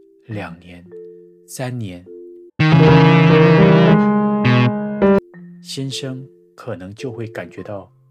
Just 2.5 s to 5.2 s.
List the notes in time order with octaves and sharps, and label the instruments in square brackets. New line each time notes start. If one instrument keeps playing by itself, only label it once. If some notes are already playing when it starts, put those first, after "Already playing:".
[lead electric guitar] D#3
[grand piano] C#3 [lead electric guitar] E3
[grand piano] D#3
C#3
D#3
G3
G#3
[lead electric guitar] B2
[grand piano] G3